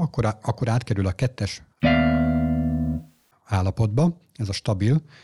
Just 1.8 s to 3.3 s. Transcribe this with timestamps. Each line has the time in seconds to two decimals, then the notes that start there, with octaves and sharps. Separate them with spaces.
1.83 D#2 B3 D5 E5 F5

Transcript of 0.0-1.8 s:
akkor, akkor átkerül a kettes